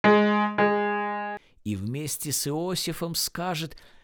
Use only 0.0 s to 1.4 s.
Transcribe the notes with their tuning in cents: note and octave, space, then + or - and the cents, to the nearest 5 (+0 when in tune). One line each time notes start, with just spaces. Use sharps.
G#3 +5
G#3 -15